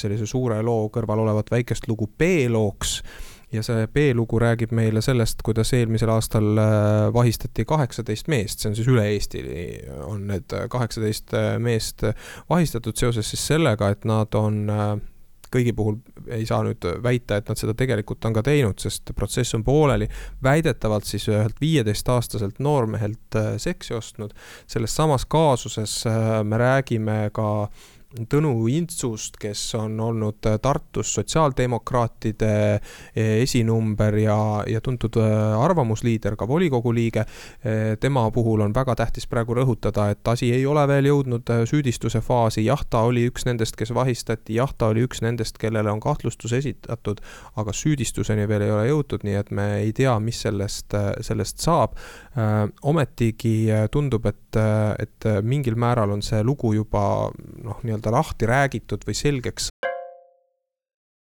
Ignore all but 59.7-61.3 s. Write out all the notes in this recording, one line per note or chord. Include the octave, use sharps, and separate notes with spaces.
C5 C#5 F5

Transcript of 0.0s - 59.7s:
sellise suure loo kõrval olevat väikest lugu B-looks ja see B-lugu räägib meile sellest, kuidas eelmisel aastal äh, vahistati kaheksateist meest, see on siis üle Eesti on need kaheksateist äh, meest vahistatud seoses siis sellega, et nad on äh, kõigi puhul ei saa nüüd väita, et nad seda tegelikult on ka teinud, sest protsess on pooleli. väidetavalt siis ühelt viieteistaastaselt noormehelt seksi ostnud. selles samas kaasuses me räägime ka äh, Tõnu Intsust, kes on olnud Tartus sotsiaaldemokraatide eh, esinumber ja, ja tuntud eh, arvamusliider, ka volikogu liige. Tema puhul on väga tähtis praegu rõhutada, et asi ei ole veel jõudnud süüdistuse faasi, jah, ta oli üks nendest, kes vahistati, jah, ta oli üks nendest, kellele on kahtlustus esitatud. aga süüdistuseni veel ei ole jõutud, nii et me ei tea, mis sellest, sellest saab. ometigi tundub, et, et mingil määral on see lugu juba noh, nii-öelda nii-öelda lahti räägitud või selgeks